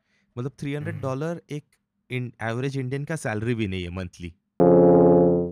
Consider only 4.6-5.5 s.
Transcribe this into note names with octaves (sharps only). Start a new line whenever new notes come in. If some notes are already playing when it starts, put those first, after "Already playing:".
Already playing: F2 C#3 F3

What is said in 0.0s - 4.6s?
मतलब थ्री हंड्रेड डॉलर एक इन एवरेज इंडियन का सैलरी भी नहीं है मंथली